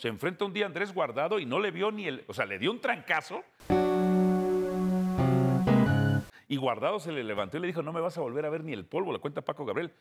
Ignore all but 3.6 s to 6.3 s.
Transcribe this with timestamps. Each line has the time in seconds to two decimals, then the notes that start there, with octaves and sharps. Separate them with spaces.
3.70 F#3 D4 F#4
5.18 C3 F3
5.67 C3 G#3 A#3 B4
5.86 G#2 C#3 F#6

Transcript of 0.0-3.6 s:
Se enfrenta un día a Andrés Guardado y no le vio ni el. O sea, le dio un trancazo